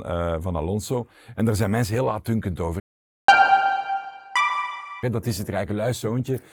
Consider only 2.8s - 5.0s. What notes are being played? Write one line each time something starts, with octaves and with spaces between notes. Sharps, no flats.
G5 F6 G6
B5 D6